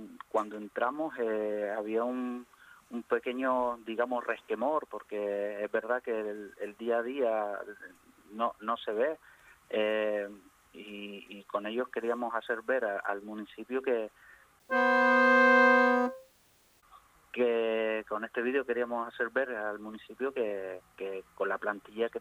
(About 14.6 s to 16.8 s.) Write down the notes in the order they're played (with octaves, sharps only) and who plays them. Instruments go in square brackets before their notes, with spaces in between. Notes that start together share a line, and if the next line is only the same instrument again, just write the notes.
[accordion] B3 [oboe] C5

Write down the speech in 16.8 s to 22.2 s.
que con este vídeo queríamos hacer ver al municipio que, que con la plantilla que